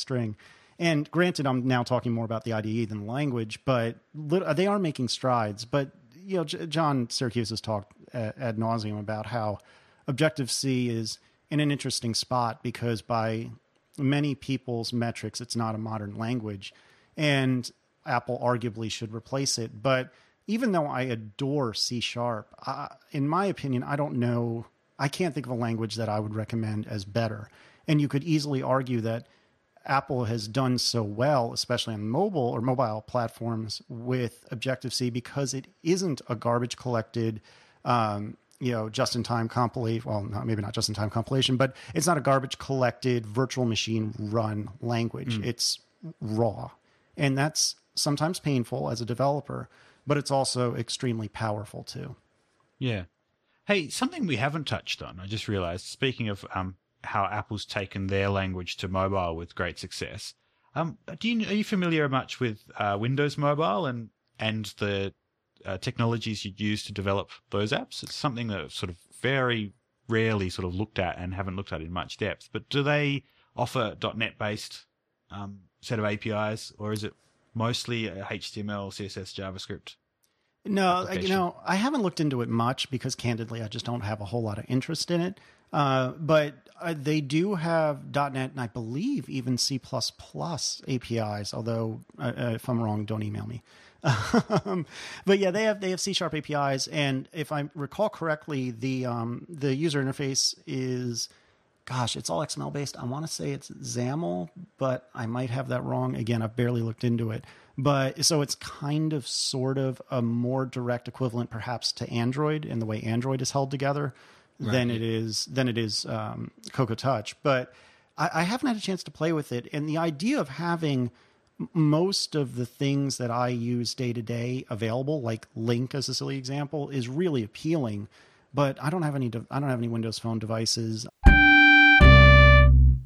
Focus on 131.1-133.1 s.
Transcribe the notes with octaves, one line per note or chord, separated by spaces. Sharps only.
C4 D4 G5
C2 B3 D5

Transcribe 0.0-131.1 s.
string. And granted, I'm now talking more about the IDE than the language, but they are making strides. But you know, John Siracusa has talked uh, ad nauseum about how Objective C is in an interesting spot because by many people's metrics, it's not a modern language, and Apple arguably should replace it. But even though I adore C sharp, uh, in my opinion, I don't know. I can't think of a language that I would recommend as better. And you could easily argue that Apple has done so well, especially on mobile or mobile platforms with Objective C, because it isn't a garbage collected, um, you know, just in time compilation. Well, not, maybe not just in time compilation, but it's not a garbage collected virtual machine run language. It's raw. And that's sometimes painful as a developer, but it's also extremely powerful too. Yeah. Hey, something we haven't touched on. I just realized. Speaking of um, how Apple's taken their language to mobile with great success. Um, do you are you familiar much with uh, Windows Mobile and and the uh, technologies you'd use to develop those apps? It's something that sort of very rarely sort of looked at and haven't looked at in much depth. But do they offer .NET based um, set of APIs, or is it mostly HTML, CSS, JavaScript? No, uh, you know, I haven't looked into it much because candidly, I just don't have a whole lot of interest in it. Uh, but uh, they do have .NET and I believe even C++ APIs, although uh, uh, if I'm wrong, don't email me. um, but yeah, they have they have C sharp APIs, and if I recall correctly, the um, the user interface is gosh, it's all XML based. I want to say it's XAML, but I might have that wrong. Again, I've barely looked into it. But so it's kind of sort of a more direct equivalent perhaps to Android and the way Android is held together than it is than it is um, Cocoa Touch. But I, I haven't had a chance to play with it. And the idea of having most of the things that I use day to day available, like LINQ as a silly example, is really appealing. But I don't have any. De- I don't have any Windows Phone devices.